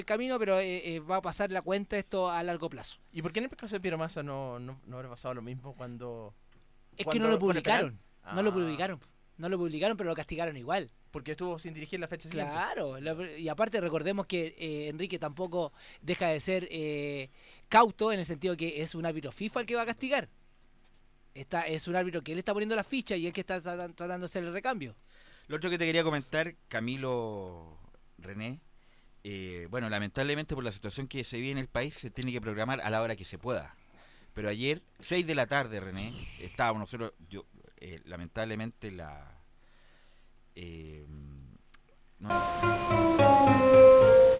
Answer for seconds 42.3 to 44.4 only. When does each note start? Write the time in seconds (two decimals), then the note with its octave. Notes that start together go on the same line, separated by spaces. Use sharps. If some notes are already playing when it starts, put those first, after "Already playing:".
Already playing: F4
42.63 F4
42.90 E4
43.19 C#4
43.47 C4
43.73 C4
44.01 A#3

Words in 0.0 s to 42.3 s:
el camino, pero eh, eh, va a pasar la cuenta esto a largo plazo. ¿Y por qué en el caso de Piero Massa no, no, no habrá pasado lo mismo cuando... Es que cuando- no lo publicaron, no lo Ah, publicaron, no lo publicaron, pero lo castigaron igual. Porque estuvo sin dirigir la fecha siguiente. Claro, la- y aparte recordemos que eh, Enrique tampoco deja de ser eh, cauto en el sentido que es un árbitro FIFA el que va a castigar. Está, es un árbitro que él está poniendo la ficha y él que está tratan- tratando de hacer el recambio. Lo otro que te quería comentar, Camilo René, eh, bueno, lamentablemente por la situación que se vive en el país, se tiene que programar a la hora que se pueda. Pero ayer, 6 de la tarde, René, estábamos nosotros, yo, eh, lamentablemente la... eh, no,